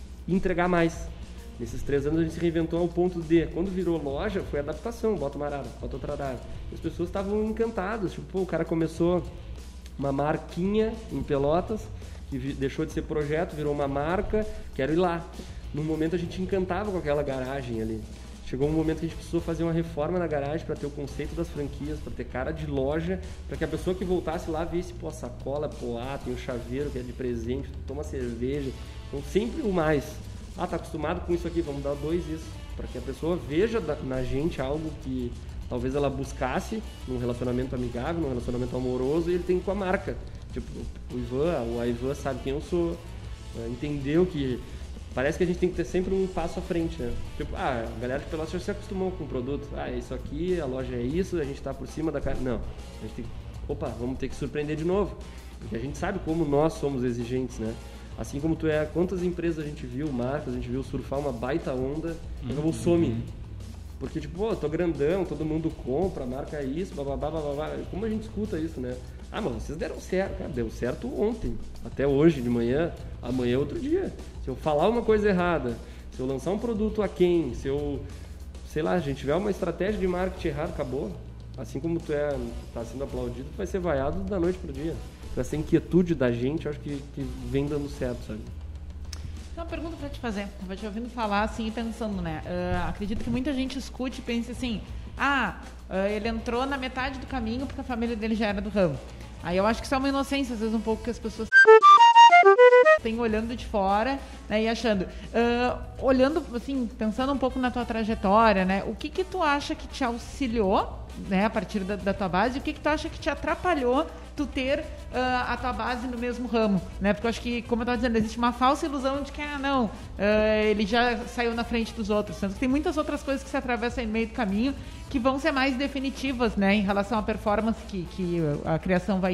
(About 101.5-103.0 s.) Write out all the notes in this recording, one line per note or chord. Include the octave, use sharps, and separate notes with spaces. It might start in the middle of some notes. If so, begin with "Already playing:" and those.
G6
A4
D6
A#5
A#5
F5
G4
B4
B4
D#5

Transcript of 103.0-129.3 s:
têm olhando de fora né, e achando. Uh, olhando, assim, pensando um pouco na tua trajetória, né? O que que tu acha que te auxiliou, né, a partir da, da tua base, e o que que tu acha que te atrapalhou tu ter uh, a tua base no mesmo ramo, né? Porque eu acho que, como eu estava dizendo, existe uma falsa ilusão de que, ah, não, uh, ele já saiu na frente dos outros. Tanto que tem muitas outras coisas que se atravessam no meio do caminho que vão ser mais definitivas, né, em relação à performance que, que a criação vai